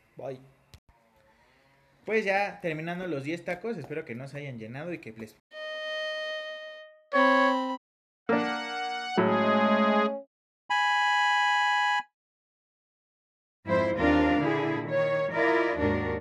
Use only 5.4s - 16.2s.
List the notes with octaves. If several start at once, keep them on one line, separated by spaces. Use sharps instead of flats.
D#5
C4 C#5 B5
A#3 D4 F#5
A2 F#3 G#3 A3 C#4 G#4
G#5 B5
F2 G#2 E4 C5
D#2 C4 D4 F4 A#4 F5
A#2 D3 E4 G#4
D#3 C#5
E4 F4 A#4 D5 D#5
D#2 G#2 D#3 D4 F#4 A#4